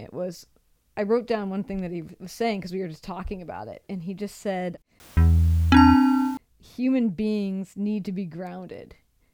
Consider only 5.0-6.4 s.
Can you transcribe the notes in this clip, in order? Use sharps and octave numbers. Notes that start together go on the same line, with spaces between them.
E2
C4 D4 A5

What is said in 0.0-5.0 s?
It was I wrote down one thing that he was saying because we were just talking about it, and he just said